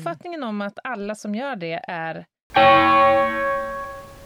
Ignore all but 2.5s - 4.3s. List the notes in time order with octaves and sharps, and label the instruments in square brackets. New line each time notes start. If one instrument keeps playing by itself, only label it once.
[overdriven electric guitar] C#5 G5